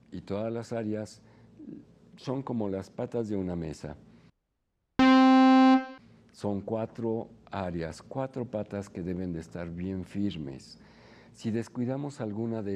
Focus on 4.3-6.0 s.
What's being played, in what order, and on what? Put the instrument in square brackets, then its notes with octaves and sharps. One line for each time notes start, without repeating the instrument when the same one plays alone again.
[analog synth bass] C4